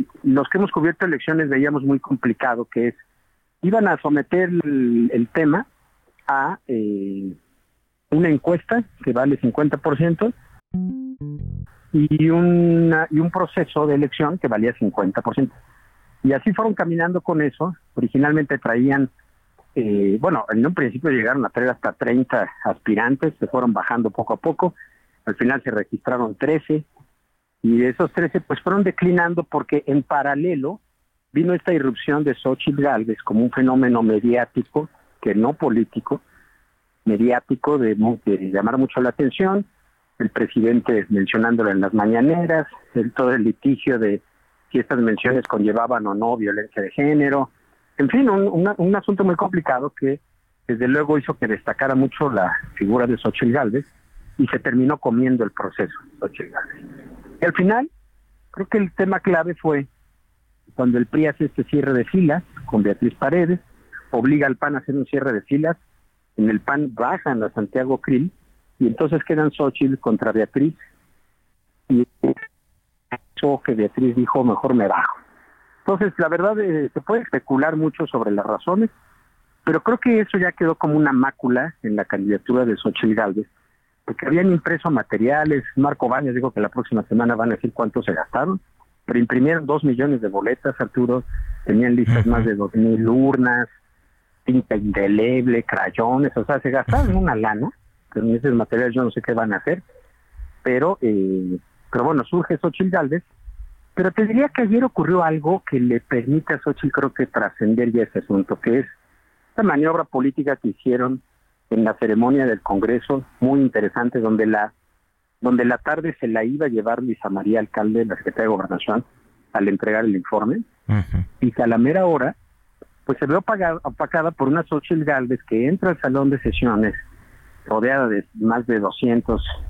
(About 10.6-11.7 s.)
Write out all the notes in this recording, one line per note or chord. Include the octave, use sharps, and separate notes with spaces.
F#3
C4
D3
F1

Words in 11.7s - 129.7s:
y, una, y un proceso de elección que valía 50%. Y así fueron caminando con eso. Originalmente traían, eh, bueno, en un principio llegaron a traer hasta 30 aspirantes, se fueron bajando poco a poco. Al final se registraron 13 y de esos 13 pues fueron declinando porque en paralelo vino esta irrupción de Xochitl Galvez como un fenómeno mediático, que no político, mediático de, llamar mucho la atención, el presidente mencionándolo en las mañaneras, el, todo el litigio de si estas menciones conllevaban o no violencia de género, en fin, un, un, asunto muy complicado que desde luego hizo que destacara mucho la figura de Xochitl Galvez y se terminó comiendo el proceso Xochitl Galvez. Y al final, creo que el tema clave fue cuando el PRI hace este cierre de filas con Beatriz Paredes, obliga al PAN a hacer un cierre de filas, en el PAN bajan a Santiago Krill y entonces quedan Xochitl contra Beatriz y eso que Beatriz dijo mejor me bajo. Entonces, la verdad, eh, se puede especular mucho sobre las razones, pero creo que eso ya quedó como una mácula en la candidatura de Xochitl Galvez, porque habían impreso materiales, Marco Baños dijo que la próxima semana van a decir cuánto se gastaron, pero imprimieron dos millones de boletas, Arturo, tenían listas más de dos mil urnas, tinta indeleble, crayones, o sea, se gastaron una lana, pero en ese material yo no sé qué van a hacer, pero, eh, pero bueno, surge Xochitl Galvez, pero te diría que ayer ocurrió algo que le permite a Xochitl creo que trascender ya ese asunto, que es la maniobra política que hicieron en la ceremonia del Congreso, muy interesante, donde la donde la tarde se la iba a llevar Luisa María Alcalde, la secretaria de Gobernación, al entregar el informe, y que a la mera hora, pues se ve opacada, por una Xochitl Galvez que entra al salón de sesiones, rodeada de más de 200